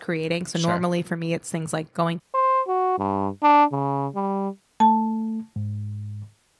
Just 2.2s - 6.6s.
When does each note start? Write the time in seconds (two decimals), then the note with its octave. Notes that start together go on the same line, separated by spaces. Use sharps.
2.34 C5
2.68 F#4
2.98 G2
3.43 D4
3.72 C#3
4.15 G3
4.80 A3 A5
5.56 G#2